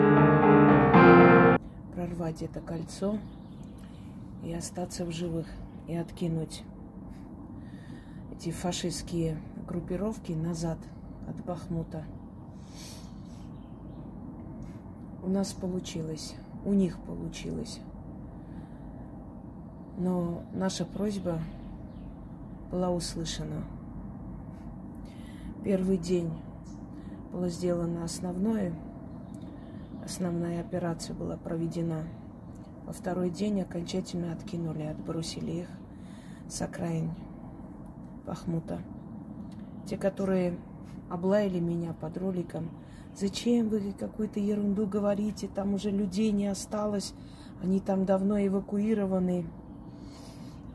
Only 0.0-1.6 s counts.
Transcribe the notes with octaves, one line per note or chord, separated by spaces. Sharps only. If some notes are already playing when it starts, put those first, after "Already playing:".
Already playing: D#2 D3 G#3
D#2
D3 G#3
C2
A#2 F3 C4 F4
C2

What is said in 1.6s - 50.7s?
прорвать это кольцо и остаться в живых и откинуть эти фашистские группировки назад от Бахмута. У нас получилось, у них получилось. Но наша просьба была услышана. Первый день было сделано основное, основная операция была проведена. Во второй день окончательно откинули, отбросили их с окраин Бахмута. Те, которые облаяли меня под роликом, зачем вы какую-то ерунду говорите, там уже людей не осталось, они там давно эвакуированы.